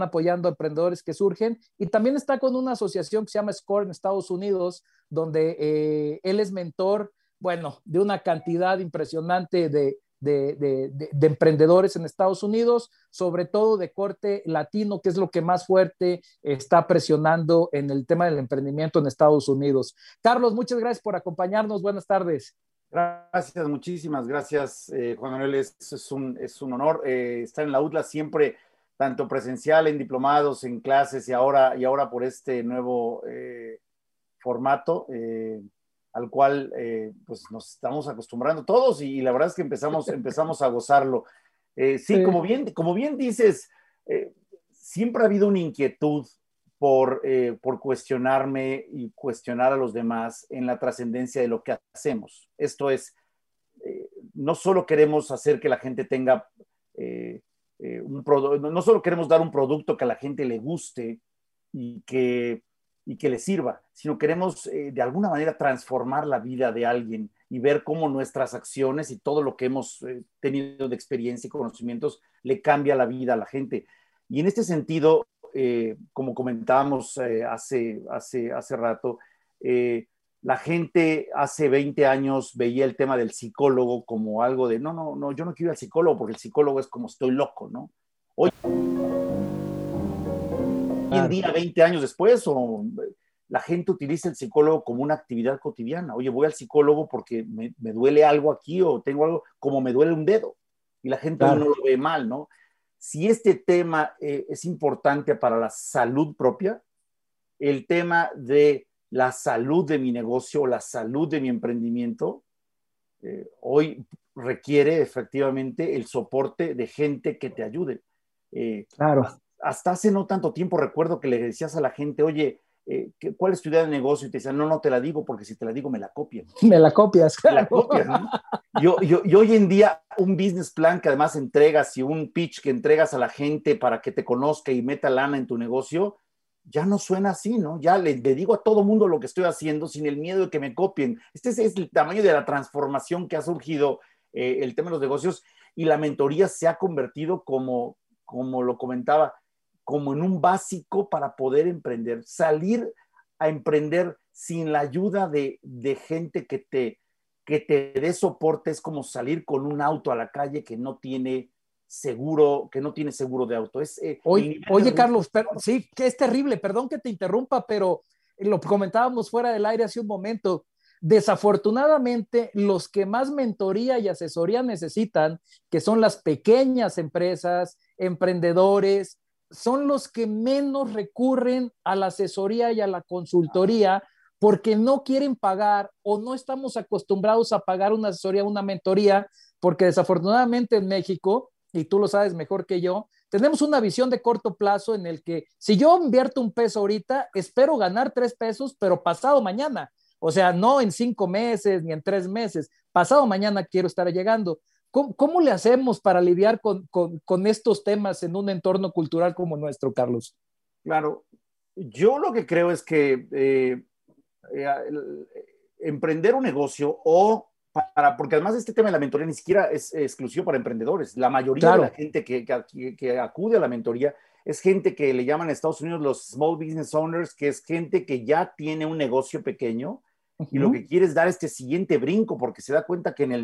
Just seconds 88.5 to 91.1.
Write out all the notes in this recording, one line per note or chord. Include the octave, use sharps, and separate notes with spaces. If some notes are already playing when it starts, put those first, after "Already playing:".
C2 C3 F3 C5 D#5
C#5
D#5
A#4 C#5
G1 G2 G3
F1 D#2 D#3 G3
A#4 C#5
C5
F2 C3 G3 A#4 C#5
C5 D#5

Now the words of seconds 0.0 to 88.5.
apoyando a emprendedores que surgen, y también está con una asociación que se llama SCORE en Estados Unidos, donde eh, él es mentor, bueno, de una cantidad impresionante de, de, de, de, emprendedores en Estados Unidos, sobre todo de corte latino, que es lo que más fuerte está presionando en el tema del emprendimiento en Estados Unidos. Carlos, muchas gracias por acompañarnos. Buenas tardes. Gracias, muchísimas gracias, eh, Juan Manuel. Es, es, un, es un honor eh, estar en la UTLA siempre, tanto presencial, en diplomados, en clases y ahora, y ahora por este nuevo eh, formato. Al cual eh, pues nos estamos acostumbrando todos y, y, la verdad es que empezamos, empezamos a gozarlo. Eh, sí, sí, Como, bien, como bien dices, eh, siempre ha habido una inquietud por, por cuestionarme y cuestionar a los demás en la trascendencia de lo que hacemos. Esto es, no solo queremos hacer que la gente tenga un producto, no solo queremos dar un producto que a la gente le guste y que y que le sirva, sino queremos eh, de alguna manera transformar la vida de alguien y ver cómo nuestras acciones y todo lo que hemos eh, tenido de experiencia y conocimientos le cambia la vida a la gente. Y en este sentido, eh, como comentábamos eh, hace, hace, hace rato, eh, la gente hace 20 años veía el tema del psicólogo como algo de, no, no, no, yo no quiero ir al psicólogo porque el psicólogo es como estoy loco, ¿no? Hoy